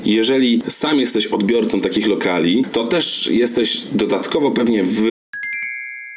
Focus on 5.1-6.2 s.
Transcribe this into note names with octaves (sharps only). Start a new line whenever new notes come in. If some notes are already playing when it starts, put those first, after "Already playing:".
G#6
C7
D7
C#7